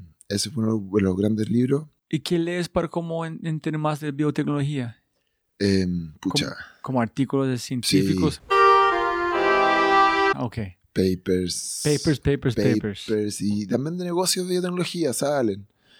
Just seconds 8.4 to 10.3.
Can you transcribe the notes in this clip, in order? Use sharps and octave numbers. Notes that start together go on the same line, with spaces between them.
G4 A#4
F4
E3 G#3 C4 E4 G4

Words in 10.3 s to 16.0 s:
Ah, Ok. papers. Papers, papers, papers. papers. Y también de negocios de biotecnología salen.